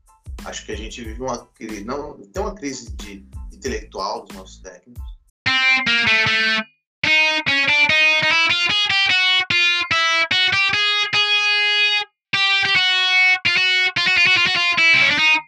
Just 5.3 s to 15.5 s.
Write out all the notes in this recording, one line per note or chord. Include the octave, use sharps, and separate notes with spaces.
C4
A#3
A3
A3
D4
D#4
C#4
D4
D#4
D#4
E4
F4
G#4
G4
F#4
F4
E4
F#4
G4
G#4
G#4
G4
G4
F#4
F4
F#4
F4
F#4
F4
F#4
F4
F#4
F4
E4
C4
C#4
D4
D#4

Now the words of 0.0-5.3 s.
Acho que a gente vive uma crise, não, tem uma crise de intelectual dos nossos técnicos,